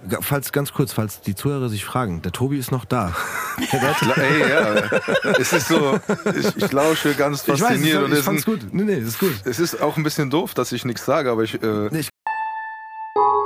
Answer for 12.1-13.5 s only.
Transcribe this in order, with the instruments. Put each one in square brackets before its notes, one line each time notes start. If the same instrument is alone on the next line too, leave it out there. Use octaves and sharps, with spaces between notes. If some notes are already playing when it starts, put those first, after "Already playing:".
[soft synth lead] A5
[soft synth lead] G#4 [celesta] A5 B5 C#6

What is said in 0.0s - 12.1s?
falls ganz kurz, falls die Zuhörer sich fragen, der Tobi ist noch da. Der hat- Kla- Ey, ja, es ist so, ich, ich lausche ganz weiß, fasziniert ich, und ich es, fand's gut. Nee, nee, ist gut. es ist auch ein bisschen doof, dass ich nichts sage, aber ich, äh, Nee, ich,